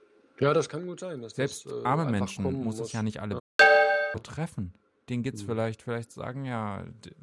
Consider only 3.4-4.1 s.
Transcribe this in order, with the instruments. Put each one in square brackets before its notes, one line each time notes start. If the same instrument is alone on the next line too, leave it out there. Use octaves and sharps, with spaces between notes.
[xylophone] A4 D5 G5 G6